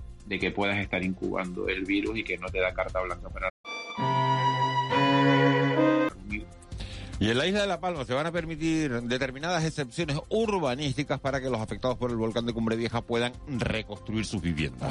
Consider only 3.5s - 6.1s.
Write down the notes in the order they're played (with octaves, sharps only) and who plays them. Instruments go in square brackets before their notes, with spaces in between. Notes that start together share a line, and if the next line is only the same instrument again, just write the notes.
[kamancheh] D6
[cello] C3 [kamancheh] B5
[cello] C#3 B4
[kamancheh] D#4 C5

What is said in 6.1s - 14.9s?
reunir y en la isla de La Palma se van a permitir determinadas excepciones urbanísticas para que los afectados por el volcán de Cumbre Vieja puedan reconstruir sus viviendas.